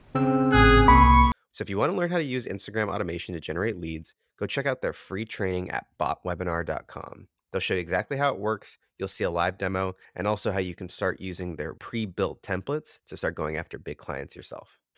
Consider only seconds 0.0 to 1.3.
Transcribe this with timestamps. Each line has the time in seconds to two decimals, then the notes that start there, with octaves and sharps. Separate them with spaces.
0.15 C#3 C4 E6
0.52 G#1 A2 G#4 F#6
0.88 C2 A#3 B5 C#6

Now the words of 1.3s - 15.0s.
So, if you want to learn how to use Instagram automation to generate leads, go check out their free training at botwebinar.com. They'll show you exactly how it works. You'll see a live demo and also how you can start using their pre built templates to start going after big clients yourself.